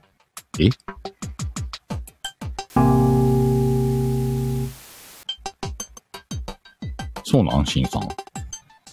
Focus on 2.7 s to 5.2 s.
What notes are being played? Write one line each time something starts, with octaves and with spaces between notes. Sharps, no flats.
A1 C3 A#3 G4 G#5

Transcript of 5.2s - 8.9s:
そうなんしんさん。